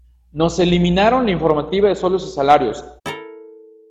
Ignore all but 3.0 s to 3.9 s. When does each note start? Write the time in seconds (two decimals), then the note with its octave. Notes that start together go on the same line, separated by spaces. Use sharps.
3.06 E4 A4 A#4